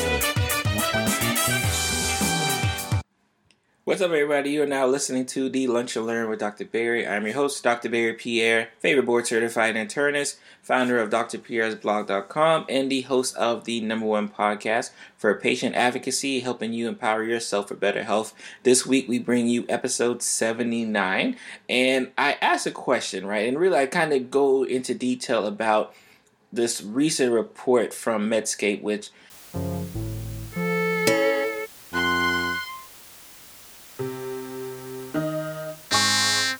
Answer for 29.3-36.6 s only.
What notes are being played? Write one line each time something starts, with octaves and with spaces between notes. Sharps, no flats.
F#2 C#3 F3
G#1 A2
F3 A4
C#4 E4
F2 C6 F#6
C3
D#3 D#5
G#2 C4 G#5 C#6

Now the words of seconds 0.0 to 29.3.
What's up, everybody? You are now listening to the Lunch and Learn with Dr. Berry. I'm your host, Dr. Berry Pierre, favorite board certified internist, founder of drpierresblog.com, and the host of the number one podcast for patient advocacy, helping you empower yourself for better health. This week, we bring you episode 79, and I asked a question, right? And really, I kind of go into detail about this recent report from Medscape, which,